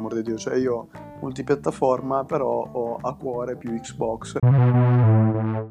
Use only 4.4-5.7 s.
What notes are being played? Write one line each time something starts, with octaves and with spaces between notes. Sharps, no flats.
B2
C#3
B2
B2
A2
A2